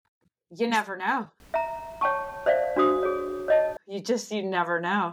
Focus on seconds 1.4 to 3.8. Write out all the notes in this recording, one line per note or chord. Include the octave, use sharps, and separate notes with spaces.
E5 A#5
C#5 G5 A5 C#6
C5 D5 E5 F5
D4 F#4 C5 D#6
G#4 C#5
C#5 D#5 A5